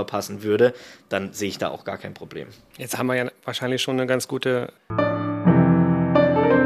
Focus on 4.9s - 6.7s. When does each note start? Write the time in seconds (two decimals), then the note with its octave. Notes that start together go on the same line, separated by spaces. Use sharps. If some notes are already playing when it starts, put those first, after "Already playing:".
Already playing: A2 F3
4.98 D4 D5
5.45 F2 C3 E3
6.15 D4 D5
6.36 A4
6.43 A#4
6.50 C4 C5